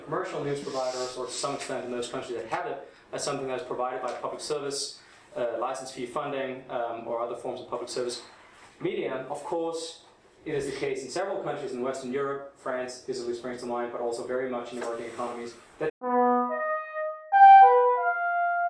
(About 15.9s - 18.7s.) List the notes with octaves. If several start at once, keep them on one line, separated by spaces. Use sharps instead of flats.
B3
D#5
G5
B4
F5